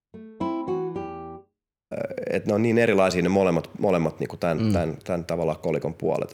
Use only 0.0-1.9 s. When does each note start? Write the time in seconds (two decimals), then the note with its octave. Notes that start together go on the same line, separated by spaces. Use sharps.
0.14 A3
0.40 C4 E4
0.67 E3 F#4
0.95 E2 G4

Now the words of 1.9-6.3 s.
että ne on niin erilaisia ne molemmat, molemmat niinku tämän, mm. tämän, tämän tavallaan kolikon puolet.